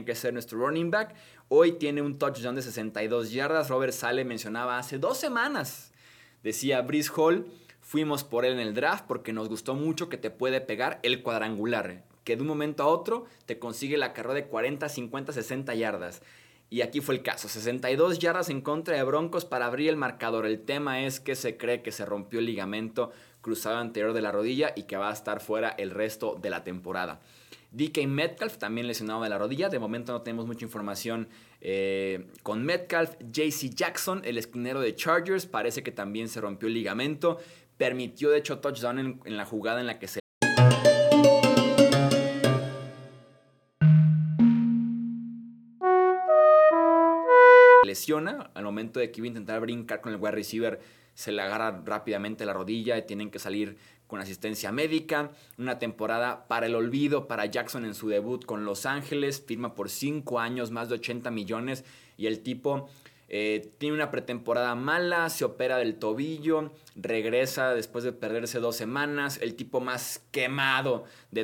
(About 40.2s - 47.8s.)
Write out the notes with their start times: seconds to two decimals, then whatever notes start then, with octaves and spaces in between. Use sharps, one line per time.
40.42 G#5
40.57 B2
40.71 C4
40.85 D5
41.11 D4
41.24 C#5
41.43 C4
41.57 C4
41.78 C#4
41.92 C#3
42.11 C#4
42.44 C3
43.81 D#3
44.39 A#3
45.83 F#4
46.29 D#5
46.72 E4
47.26 B4